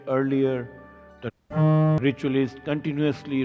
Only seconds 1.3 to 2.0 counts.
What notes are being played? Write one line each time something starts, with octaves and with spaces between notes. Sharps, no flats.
D#3